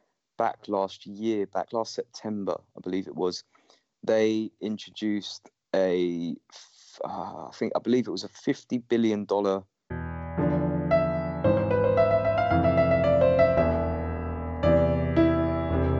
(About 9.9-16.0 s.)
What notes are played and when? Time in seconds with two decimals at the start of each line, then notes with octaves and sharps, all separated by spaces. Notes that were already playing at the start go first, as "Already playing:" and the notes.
Already playing: E2 B2
10.37 E2 D3 F3
10.91 E5
11.44 G#1 G#2 E3 C5
11.57 C5
11.71 B4
11.84 C5
11.97 E5
12.11 E5
12.25 E5
12.38 F5
12.50 F1 F2 E3 F5
12.64 E5
12.77 E5
12.91 E5
13.04 D5
13.21 C5
13.39 E5
13.56 E1 E2 B2 E5
14.63 E2 C3 E3 D5
15.16 E4
15.70 E1 E2 C3